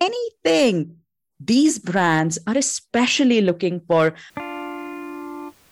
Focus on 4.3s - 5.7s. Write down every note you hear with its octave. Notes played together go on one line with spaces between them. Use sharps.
D4 F4